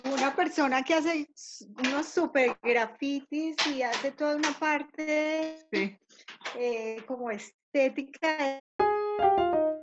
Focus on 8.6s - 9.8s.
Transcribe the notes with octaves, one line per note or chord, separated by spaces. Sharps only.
G#4 G#5
F5
G4 G5
F4 F5
D#4 D#5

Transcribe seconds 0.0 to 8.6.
Una persona que hace unos super grafitis y hace toda una parte Sí. eh, como estética